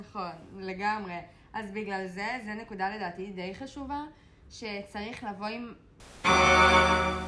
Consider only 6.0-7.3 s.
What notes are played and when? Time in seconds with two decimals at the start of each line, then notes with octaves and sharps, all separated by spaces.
6.23 D#2 F#3 D6